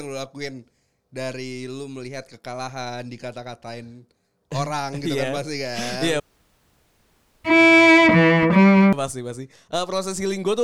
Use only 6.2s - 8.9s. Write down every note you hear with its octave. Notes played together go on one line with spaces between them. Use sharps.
E4
E3
G3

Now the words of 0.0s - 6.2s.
yang lu lakuin dari lu melihat kekalahan dikata-katain orang gitu kan Iya. pasti kan? Iya